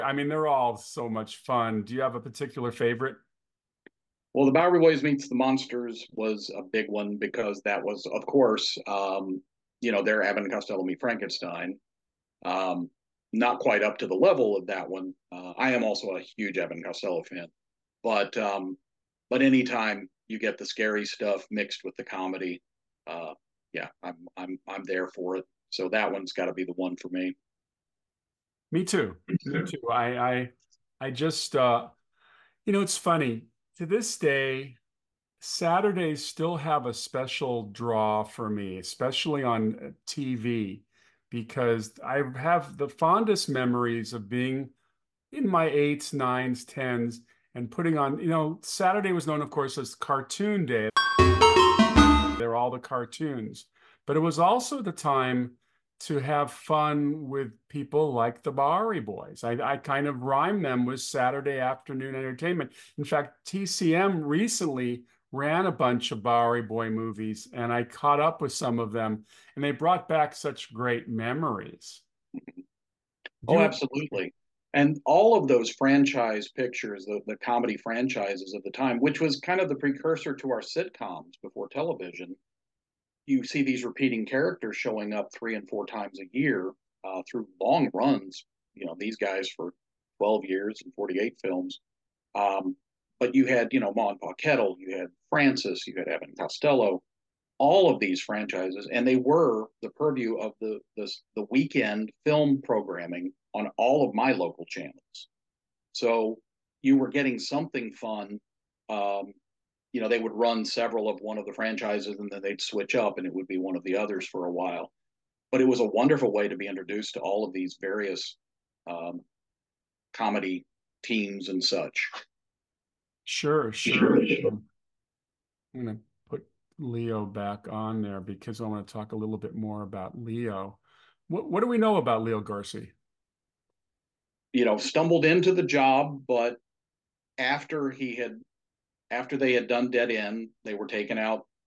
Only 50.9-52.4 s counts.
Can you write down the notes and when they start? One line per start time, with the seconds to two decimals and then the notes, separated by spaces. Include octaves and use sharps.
50.97 C#6 G6
51.19 F2 F#4
51.41 A4 A#5 E6
51.56 F#4 C6
51.79 A3
51.96 C#2 D4 D#6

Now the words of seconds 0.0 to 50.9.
I mean, they're all so much fun. Do you have a particular favorite? Well, the Bowery Boys meets the Monsters was a big one because that was, of course, um, you know, their Abbott and Costello meet Frankenstein. Um, not quite up to the level of that one. Uh, I am also a huge Abbott and Costello fan, but um, but anytime you get the scary stuff mixed with the comedy, uh, yeah, I'm I'm I'm there for it. So that one's got to be the one for me. Me too. Me too. I I I just uh you know it's funny. To this day, Saturdays still have a special draw for me, especially on uh, TV, because I have the fondest memories of being in my eights, nines, tens, and putting on, you know, Saturday was known, of course, as Cartoon Day.